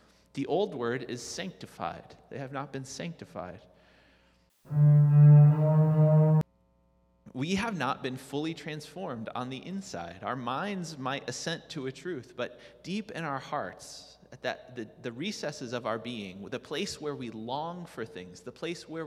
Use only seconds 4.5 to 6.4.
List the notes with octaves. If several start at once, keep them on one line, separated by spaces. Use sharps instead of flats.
D3
D3
D#3
D#3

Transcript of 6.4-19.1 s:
We have not been fully transformed on the inside. Our minds might assent to a truth, but deep in our hearts, at that, the, the recesses of our being, the place where we long for things, the place where